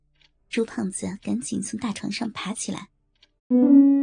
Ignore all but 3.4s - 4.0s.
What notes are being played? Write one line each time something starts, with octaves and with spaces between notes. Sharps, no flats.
B3
D4
C#4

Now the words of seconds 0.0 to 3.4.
猪胖子赶紧从大床上爬起来，